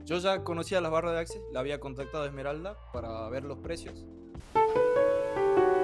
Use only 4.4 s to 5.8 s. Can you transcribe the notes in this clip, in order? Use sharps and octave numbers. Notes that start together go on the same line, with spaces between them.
A4
B4
C#5
G4
F#4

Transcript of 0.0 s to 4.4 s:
Yo ya conocía las barras de Access, la había contactado a Esmeralda para ver los precios